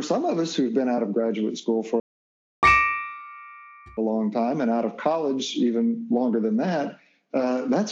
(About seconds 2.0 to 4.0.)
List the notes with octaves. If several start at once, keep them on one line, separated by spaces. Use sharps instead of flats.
D6 A#6 C#7 D7 E7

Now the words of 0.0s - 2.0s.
some of us who've been out of graduate school for